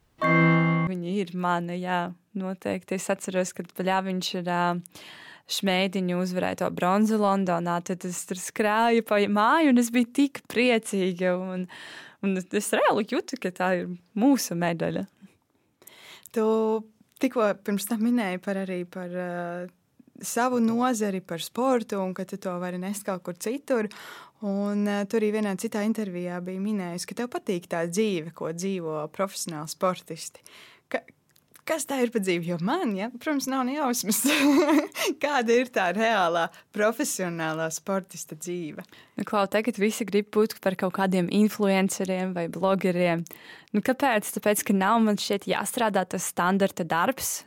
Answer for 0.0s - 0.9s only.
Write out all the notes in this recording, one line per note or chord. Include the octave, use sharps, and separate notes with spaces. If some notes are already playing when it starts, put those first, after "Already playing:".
E3 C4 D#5 C#6 G6 C7